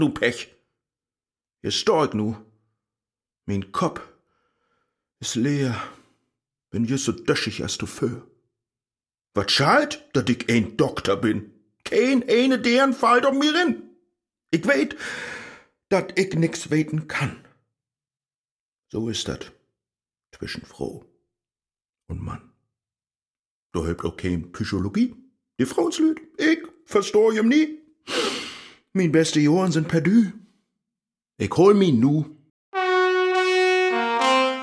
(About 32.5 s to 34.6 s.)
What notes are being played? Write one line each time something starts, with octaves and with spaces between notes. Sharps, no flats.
F#4
F#4
A#3
C4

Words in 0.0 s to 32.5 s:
nu Pech. Ihr stork nu. Mein Kopf is leer. Bin just so döschig als du für. Wat schalt, dat ich ein Doktor bin? Kein eine deren fallt um mir rin. Ich weet, dat ich nix weten kann. So ist dat zwischen Frau und Mann. Du hebt auch kein Psychologie. Die Frauenslüd, ich versteh ihm nie. Min beste Johann sind perdu. Ich hol mi nu